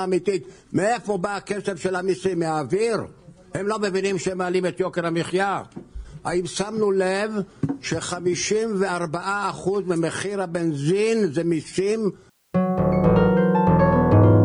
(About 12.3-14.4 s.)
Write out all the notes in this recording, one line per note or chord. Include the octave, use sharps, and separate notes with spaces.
F#3
D#1
C#7
A1
A#4
C5
A5
E1
C#5
B3
G#2
F4